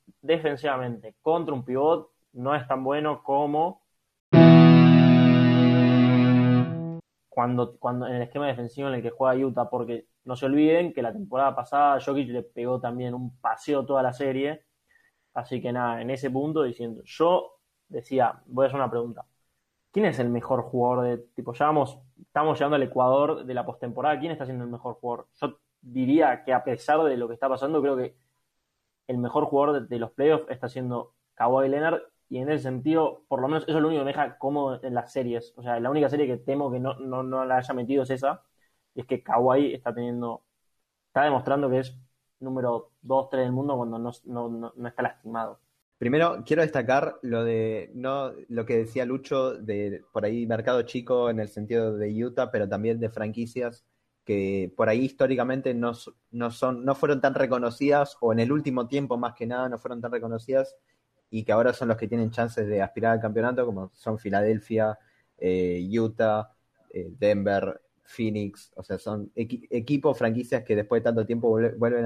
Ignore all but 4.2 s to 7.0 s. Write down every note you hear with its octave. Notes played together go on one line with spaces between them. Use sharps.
B2 E3